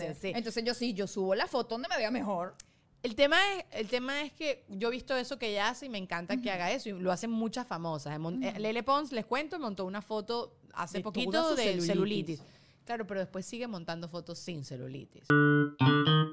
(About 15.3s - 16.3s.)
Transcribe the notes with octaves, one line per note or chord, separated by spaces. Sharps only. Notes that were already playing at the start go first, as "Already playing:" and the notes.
Already playing: D3
C3
D3
D#3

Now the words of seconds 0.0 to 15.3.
Gracias, sí. Entonces yo sí, yo subo la foto donde me vea mejor. El tema, es, el tema es que yo he visto eso que ella hace y me encanta que haga eso. Y lo hacen muchas famosas. Eh, Lele Pons, les cuento, montó una foto hace De poquito de celulitis. celulitis. Claro, pero después sigue montando fotos sin celulitis.